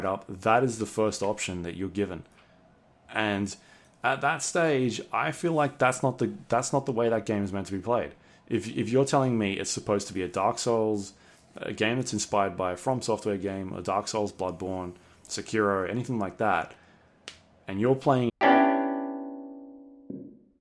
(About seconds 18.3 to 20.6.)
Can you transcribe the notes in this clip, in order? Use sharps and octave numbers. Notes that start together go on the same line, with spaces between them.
B3 C#4 D4 E4 G4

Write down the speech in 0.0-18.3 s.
it up, that is the first option that you're given. And at that stage, I feel like that's not the that's not the way that game is meant to be played. If if you're telling me it's supposed to be a Dark Souls, a game that's inspired by a From Software game, a Dark Souls, Bloodborne, Sekiro, anything like that, and you're playing